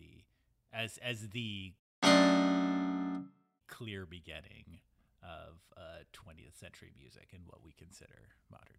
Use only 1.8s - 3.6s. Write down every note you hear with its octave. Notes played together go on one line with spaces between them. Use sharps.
F#2 A3 D4 D5 D#5 C6